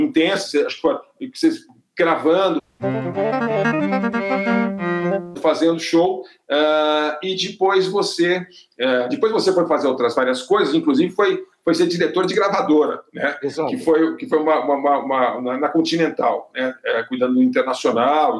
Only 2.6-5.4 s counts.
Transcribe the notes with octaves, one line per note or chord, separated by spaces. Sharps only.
C3 G3
A3
F3
D3 G3
A3
C4
A#3
D#3 A3
G3
A#3
D#4
G3 D4
C4
A#3
G3 A#3
C4
A#3
F3
F3
G3